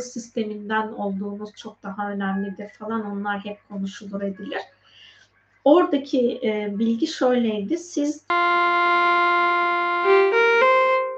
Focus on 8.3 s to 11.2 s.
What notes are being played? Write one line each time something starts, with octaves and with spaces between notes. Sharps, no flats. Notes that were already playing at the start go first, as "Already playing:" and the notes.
Already playing: F4
G4
A#4
C5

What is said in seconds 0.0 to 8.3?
sisteminden olduğunuz çok daha önemlidir falan onlar hep konuşulur edilir. Oradaki e, bilgi şöyleydi. Siz